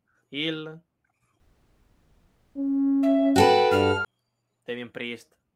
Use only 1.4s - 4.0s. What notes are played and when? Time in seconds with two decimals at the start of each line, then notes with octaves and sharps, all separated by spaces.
2.57 C#4
3.03 E5
3.36 F#4 A4 B4 G5
3.71 G2 F6